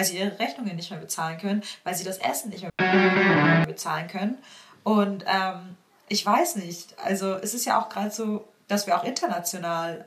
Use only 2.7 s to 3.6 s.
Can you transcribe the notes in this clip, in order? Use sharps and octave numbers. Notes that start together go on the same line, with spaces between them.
F#3
G3
F#3
G3
E3
D3
E3